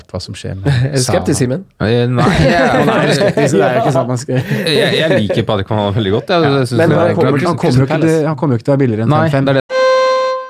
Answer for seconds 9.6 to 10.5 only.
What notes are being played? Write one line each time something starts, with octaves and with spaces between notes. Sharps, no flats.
C5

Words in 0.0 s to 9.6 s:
alt hva som skjer med Er du skeptisk, Simen? Nei, jeg, Nei, skeptisk, det er ikke sånn man skal jeg, jeg liker Patrick van Halen veldig godt. Jeg, jeg Men han er kommer han kommer, han kommer jo ikke til å være billigere enn 5-5, det er